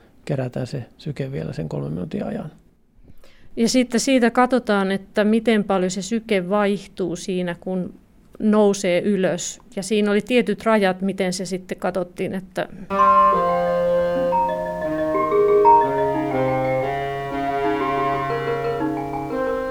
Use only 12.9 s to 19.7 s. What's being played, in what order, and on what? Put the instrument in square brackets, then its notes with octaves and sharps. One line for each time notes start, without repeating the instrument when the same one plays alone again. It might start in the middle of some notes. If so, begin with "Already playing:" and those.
Already playing: [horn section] G3
[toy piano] C6
C6
[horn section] F3 [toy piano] A#4
[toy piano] G5
D#5
C5
C5
C#4
[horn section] F3 [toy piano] A#5
[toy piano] D#5
D#5
[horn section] D#3 [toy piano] D#5
[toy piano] D#5
G4
G#4
G#4
A#5
[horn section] C#3 [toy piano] D#5
[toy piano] D#5
D#4
[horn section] C3 [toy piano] G5
[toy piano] G5
G5
[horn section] C#3 [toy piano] G5
[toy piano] C#5
C#5
[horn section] C#3 [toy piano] D#4
[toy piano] F5
D#4
G4
G4
G4
A#4
A#4
A#4
[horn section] C#3 [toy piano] D#4
[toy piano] G#5
G#5
[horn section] C4 [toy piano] A#4
[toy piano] A#4